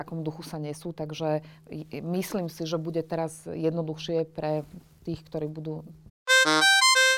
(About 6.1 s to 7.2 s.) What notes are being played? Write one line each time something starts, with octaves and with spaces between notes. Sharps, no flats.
C5
D#3
G5
C6
C5